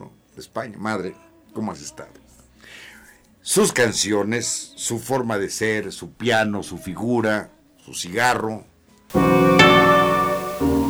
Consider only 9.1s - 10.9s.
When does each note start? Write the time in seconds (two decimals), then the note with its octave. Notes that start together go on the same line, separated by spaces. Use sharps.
9.14 B1 C#3 E3 F#4 C5 C#6 D6
9.59 A4 D5
10.60 D#2 C#3 A#5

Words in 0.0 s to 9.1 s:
¿no? De España. Madre, ¿cómo has estado? Sus canciones, su forma de ser, su piano, su figura, su cigarro,